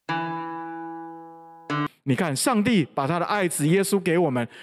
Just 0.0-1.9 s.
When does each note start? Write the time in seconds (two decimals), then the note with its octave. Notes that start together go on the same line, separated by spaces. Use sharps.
0.09 E3
1.70 D3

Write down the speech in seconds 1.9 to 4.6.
你看，上帝把他的爱子耶稣给我们，